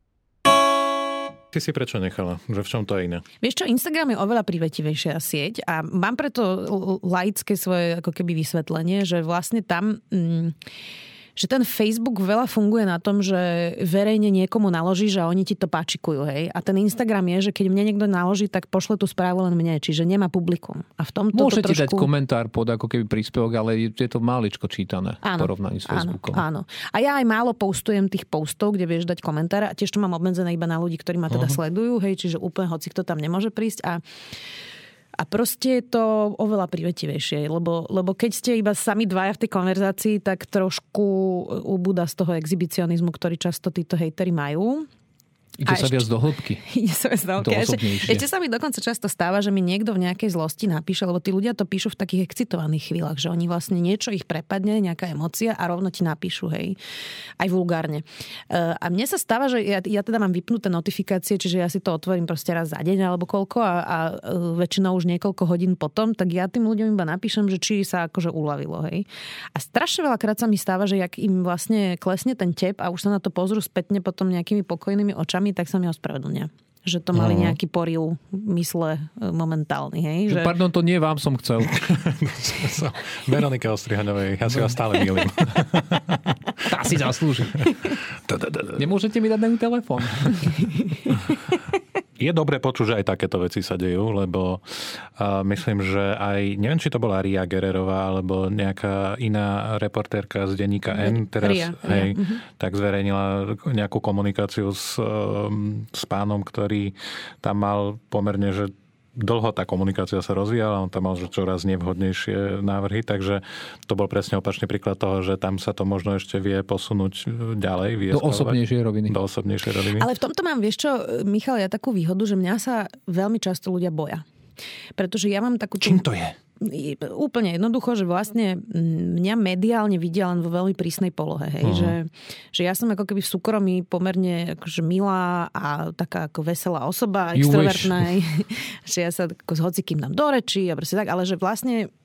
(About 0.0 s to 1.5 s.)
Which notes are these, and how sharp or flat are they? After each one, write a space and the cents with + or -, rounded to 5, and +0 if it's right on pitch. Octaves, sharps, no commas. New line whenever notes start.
C#4 +0 E4 +10 C#5 +0